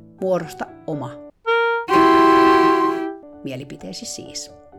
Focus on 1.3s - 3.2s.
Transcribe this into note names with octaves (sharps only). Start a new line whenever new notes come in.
A#4
E4 F#4 G4 C6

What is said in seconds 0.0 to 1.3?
Muodosta oma